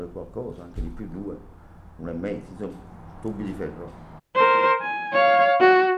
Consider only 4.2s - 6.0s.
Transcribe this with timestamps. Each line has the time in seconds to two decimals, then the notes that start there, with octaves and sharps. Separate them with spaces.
4.35 A#4 C5
4.82 G#5
5.13 C#5 F5
5.60 F#4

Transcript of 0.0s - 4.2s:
e qualcosa, anche di più due, uno e mezzo, insomma tubi di ferro